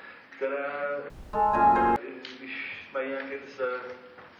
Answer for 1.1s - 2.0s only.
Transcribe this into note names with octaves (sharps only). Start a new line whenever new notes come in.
G#3 A4
F#2 A#2 E5 G#5
G#4 A#4 C5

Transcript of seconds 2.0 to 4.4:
když mají nějaké své